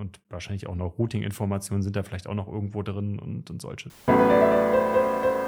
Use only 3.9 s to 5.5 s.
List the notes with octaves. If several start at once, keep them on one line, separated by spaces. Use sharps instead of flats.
A1 A2 F#3 B3 B4
B4
D5
E5
D5
C5
C5
C5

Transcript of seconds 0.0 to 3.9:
Und wahrscheinlich auch noch Routing-Informationen sind da vielleicht auch noch irgendwo drin und, und solche